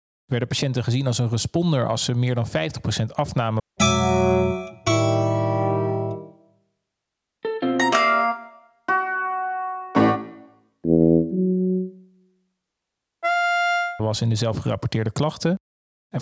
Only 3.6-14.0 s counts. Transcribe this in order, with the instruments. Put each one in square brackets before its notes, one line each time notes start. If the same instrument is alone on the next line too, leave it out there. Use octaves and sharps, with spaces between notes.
[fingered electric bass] F2 B2 G#3 [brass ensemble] F#3 [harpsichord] E5 G#5 D6
[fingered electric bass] A2 [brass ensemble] D#3 G3 [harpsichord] E4 C#6
[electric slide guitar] A4
B2 C4 F4
[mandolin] A#5
[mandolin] A#3 F5 [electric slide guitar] G4 D5 E5
[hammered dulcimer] F#4
[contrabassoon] A1 [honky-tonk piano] A2 C#6 [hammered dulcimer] D5 F#5
[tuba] E2
F#3
[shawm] F5